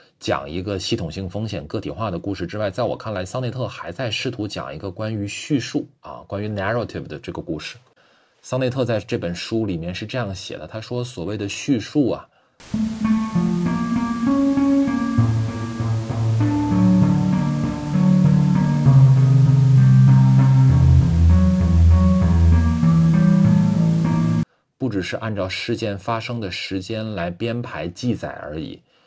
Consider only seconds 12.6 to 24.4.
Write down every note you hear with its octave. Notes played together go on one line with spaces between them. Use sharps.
A3
A3
F3
A#3
A#3
C#4
C#4
A#3
A2
A#3
A2
A2
D4
F#3
D3
A#3
D3
F#3
D3
A#3
C3
D#3
C3
G3
C3
C3
E2
E2
F#3
E2
F#3
E2
A#3
E3
G3
A2
E3
A#3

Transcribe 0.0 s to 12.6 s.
讲一个系统性风险个体化的故事之外，在我看来，桑内特还在试图讲一个关于叙述啊，关于 narrative 的这个故事。桑内特在这本书里面是这样写的：他说，所谓的叙述啊，